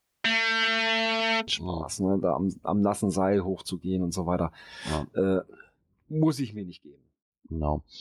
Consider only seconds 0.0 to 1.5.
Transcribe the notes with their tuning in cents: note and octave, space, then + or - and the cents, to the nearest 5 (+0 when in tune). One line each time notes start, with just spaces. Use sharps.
A3 +35